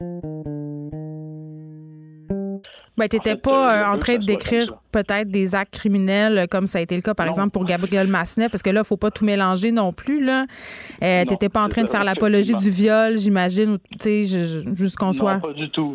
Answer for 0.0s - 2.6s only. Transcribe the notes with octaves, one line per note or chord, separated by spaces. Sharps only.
F3
D#3
D3
D#3
G3